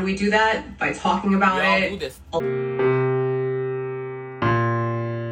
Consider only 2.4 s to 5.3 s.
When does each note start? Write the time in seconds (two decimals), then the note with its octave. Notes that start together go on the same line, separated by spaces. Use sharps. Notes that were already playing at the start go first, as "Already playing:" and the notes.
Already playing: C3 A#3
2.79 C3
4.42 A#2